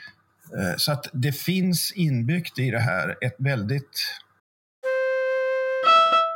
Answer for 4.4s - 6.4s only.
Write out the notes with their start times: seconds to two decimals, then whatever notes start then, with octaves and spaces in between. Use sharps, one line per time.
4.84 C5
5.84 E5